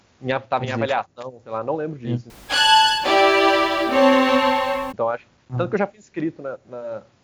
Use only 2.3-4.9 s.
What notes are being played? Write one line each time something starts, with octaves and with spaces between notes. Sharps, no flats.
A5 F#6 G#6
E4 G4 D5
C4 C#5 A5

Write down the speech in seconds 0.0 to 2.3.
estava em avaliação, sei lá, não lembro disso, hum.